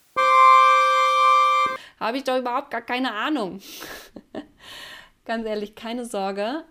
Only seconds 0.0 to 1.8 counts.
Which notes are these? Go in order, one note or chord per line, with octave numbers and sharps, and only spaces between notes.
C5 C6 D6